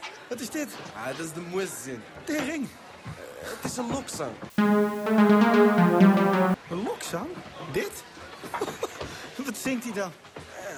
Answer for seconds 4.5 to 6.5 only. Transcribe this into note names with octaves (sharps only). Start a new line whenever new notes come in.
G#3
A3
G#3
G#3
A#3
G#3
F3
G3
G3
F#3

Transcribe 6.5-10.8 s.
Een lokzang? Dit? Wat zingt hij dan?